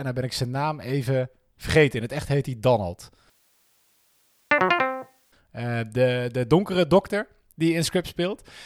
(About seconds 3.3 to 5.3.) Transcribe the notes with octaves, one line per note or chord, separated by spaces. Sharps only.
D4
F#3
F4
C4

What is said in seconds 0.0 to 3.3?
En dan ben ik zijn naam even vergeten. In het echt heet hij Donald.